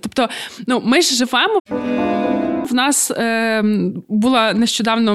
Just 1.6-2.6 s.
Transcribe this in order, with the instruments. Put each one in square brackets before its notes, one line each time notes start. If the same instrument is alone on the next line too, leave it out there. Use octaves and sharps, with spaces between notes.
[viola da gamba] G#3 [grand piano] B3 D4
[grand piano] D4 F4
C4 E4
E4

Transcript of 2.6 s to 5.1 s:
В нас е, була нещодавно.